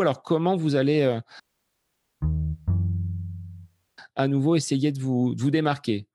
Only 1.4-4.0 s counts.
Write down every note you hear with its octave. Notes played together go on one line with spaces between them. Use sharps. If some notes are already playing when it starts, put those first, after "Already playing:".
D#2 D#3
F#2 E3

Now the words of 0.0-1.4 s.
Alors, comment vous allez euh,